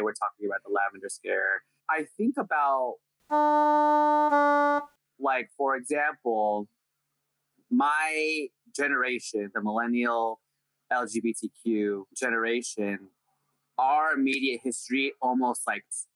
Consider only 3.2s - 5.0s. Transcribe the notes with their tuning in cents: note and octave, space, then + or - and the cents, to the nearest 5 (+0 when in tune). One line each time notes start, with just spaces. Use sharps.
D4 +30
D4 -25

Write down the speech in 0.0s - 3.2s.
We're talking about the Lavender Scare. I think about